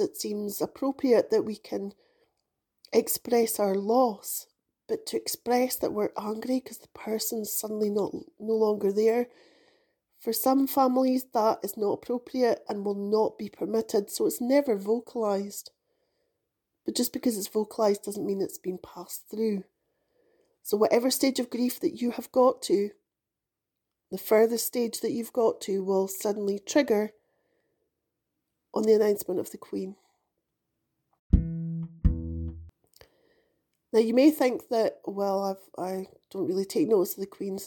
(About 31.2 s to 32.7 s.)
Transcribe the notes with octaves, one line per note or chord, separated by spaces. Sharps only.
E3
E2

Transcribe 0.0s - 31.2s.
it seems appropriate that we can express our loss, but to express that we're angry because the person's suddenly not no longer there. For some families, that is not appropriate and will not be permitted, so it's never vocalized. But just because it's vocalized doesn't mean it's been passed through. So, whatever stage of grief that you have got to, the furthest stage that you've got to will suddenly trigger on the announcement of the Queen.